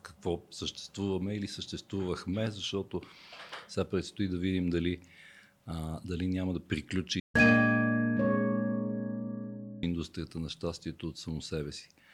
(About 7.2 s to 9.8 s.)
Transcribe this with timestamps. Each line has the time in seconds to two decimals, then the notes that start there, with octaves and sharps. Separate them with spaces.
7.35 A#2 G#3 A#3 D4 D#5 G5 G#6 D#7
8.17 G#3 C4 C#5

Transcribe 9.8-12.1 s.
индустрията на щастието от само себе си.